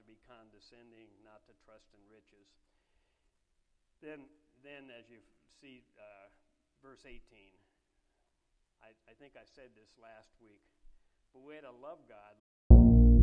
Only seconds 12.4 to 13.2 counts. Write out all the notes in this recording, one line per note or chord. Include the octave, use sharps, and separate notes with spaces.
A#1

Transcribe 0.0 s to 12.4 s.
be condescending, not to trust in riches. Then, then as you see uh, verse 18, I, I think I said this last week, but we had to love God,